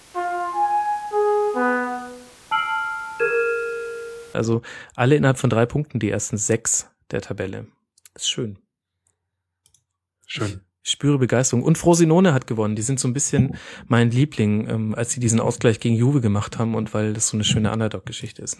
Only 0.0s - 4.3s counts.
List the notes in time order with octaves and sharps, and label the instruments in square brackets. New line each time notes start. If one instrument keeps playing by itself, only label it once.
[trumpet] F4
G#5
G#4
B3
[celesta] A5 E6 F6 C7 D7 F#7
G#4 A#4 F6 G#6 D#7 E7